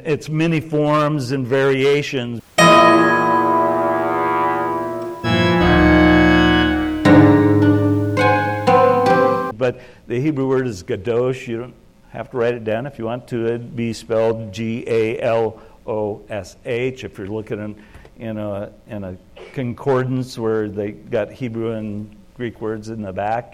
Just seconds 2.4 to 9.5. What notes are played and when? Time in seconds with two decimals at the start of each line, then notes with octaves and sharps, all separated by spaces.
2.58 E2 A#2 E4 D#5
5.24 G2 A#2 E3 F3 E6 G#6
5.60 D1 A#2 A#3 D#4 F#5 G#6
7.05 G#2 D3 A#5
7.62 D4
8.17 C5 F#5 G#5
8.67 B3 C4
9.06 C4 G4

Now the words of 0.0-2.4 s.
it's many forms and variations,